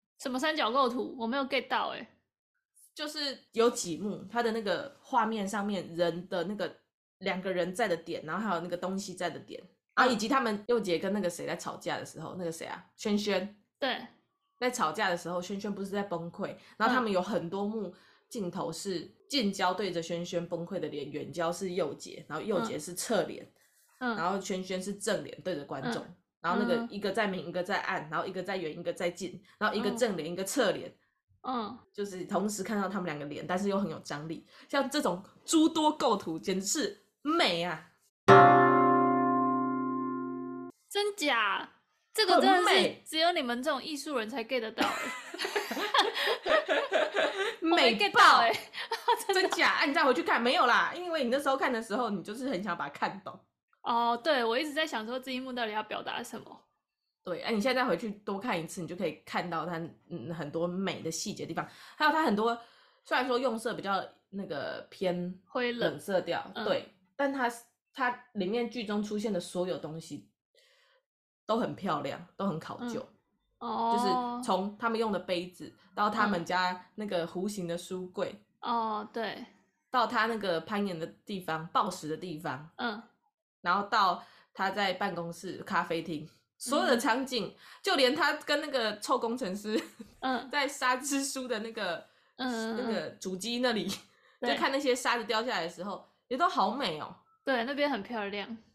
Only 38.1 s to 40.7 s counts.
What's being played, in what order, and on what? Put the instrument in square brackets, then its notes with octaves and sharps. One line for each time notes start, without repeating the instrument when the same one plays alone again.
[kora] C3 C#4 D4 [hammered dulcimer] F4